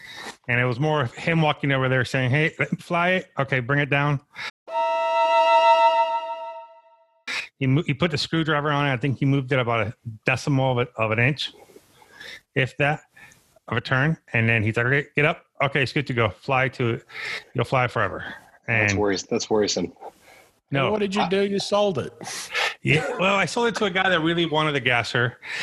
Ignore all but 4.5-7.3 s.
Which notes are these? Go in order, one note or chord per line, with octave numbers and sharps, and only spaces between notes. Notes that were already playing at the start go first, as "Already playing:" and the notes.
E5 A#5